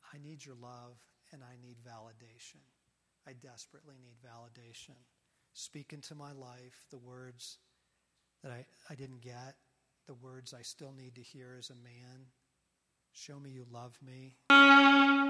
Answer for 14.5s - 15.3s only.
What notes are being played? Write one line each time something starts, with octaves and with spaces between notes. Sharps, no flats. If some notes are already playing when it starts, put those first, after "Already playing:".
Already playing: C#4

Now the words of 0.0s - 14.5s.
I need your love and I need validation. I desperately need validation. Speak into my life the words that I, I didn't get, the words I still need to hear as a man. Show me you love me.